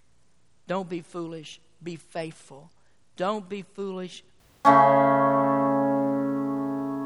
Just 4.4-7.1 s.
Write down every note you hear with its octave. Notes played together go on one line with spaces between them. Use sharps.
C#3 A3 C#4